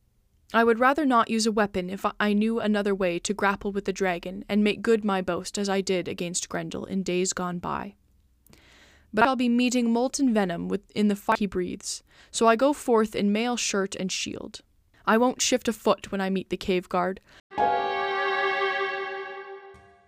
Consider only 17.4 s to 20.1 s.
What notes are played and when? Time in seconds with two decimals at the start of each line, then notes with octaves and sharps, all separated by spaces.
17.58 G4 B4 C#5 F5 G#5